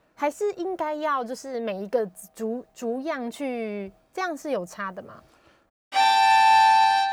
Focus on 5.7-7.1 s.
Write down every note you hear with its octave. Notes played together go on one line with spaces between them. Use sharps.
G5 A5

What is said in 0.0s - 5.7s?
还是应该要就是每一个逐逐样去，这样是有差的吗？